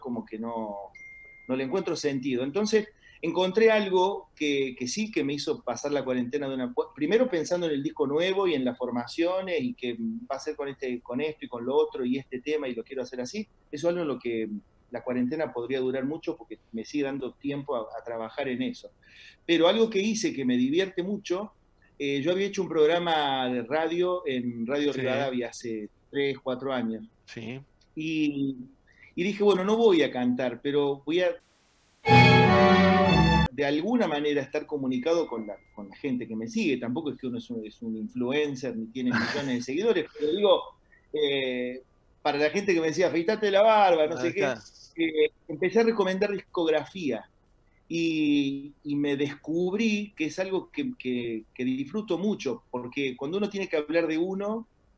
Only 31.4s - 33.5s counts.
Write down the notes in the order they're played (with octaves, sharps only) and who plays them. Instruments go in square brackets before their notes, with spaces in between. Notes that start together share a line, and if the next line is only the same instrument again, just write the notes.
[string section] F#2 B2 E3 A4 G#5 C#7
F#2 G3 F#4
C#2 E3 A5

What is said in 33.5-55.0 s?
de alguna manera estar comunicado con la, con la gente que me sigue. Tampoco es que uno es un, es un influencer ni tiene millones de seguidores, pero digo, eh, para la gente que me decía, afeitate la barba, no Ahí sé qué, eh, empecé a recomendar discografía. Y, y me descubrí que es algo que, que- que disfruto mucho, porque cuando uno tiene que hablar de uno,